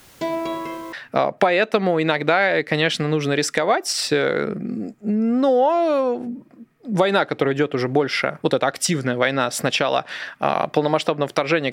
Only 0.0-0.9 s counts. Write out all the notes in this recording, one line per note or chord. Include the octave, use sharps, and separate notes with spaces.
E4
C#5
C5